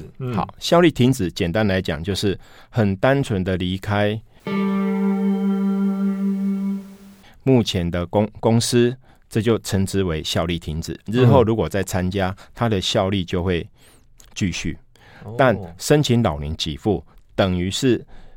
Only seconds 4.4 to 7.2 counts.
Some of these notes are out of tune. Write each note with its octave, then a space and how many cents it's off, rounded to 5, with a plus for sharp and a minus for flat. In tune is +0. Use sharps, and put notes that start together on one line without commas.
G3 +0 A4 +20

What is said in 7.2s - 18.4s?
目前的公公司，这就称之为效力停止。日后如果再参加，它的效力就会继续。但申请老年给付，等于是